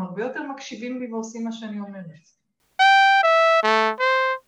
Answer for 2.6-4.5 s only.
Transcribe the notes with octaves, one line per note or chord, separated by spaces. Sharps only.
G5
E5
A3
C5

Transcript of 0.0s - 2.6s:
הרבה יותר מקשיבים לי ועושים מה שאני אומרת.